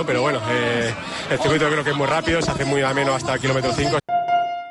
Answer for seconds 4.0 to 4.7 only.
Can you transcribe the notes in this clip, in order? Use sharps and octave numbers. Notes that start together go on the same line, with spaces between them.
F5
F5